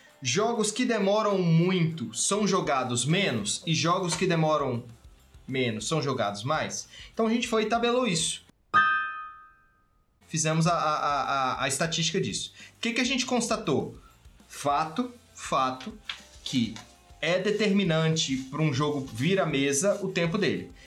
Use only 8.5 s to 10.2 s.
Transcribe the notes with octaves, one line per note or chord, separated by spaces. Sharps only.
D#6 E6 G6 A6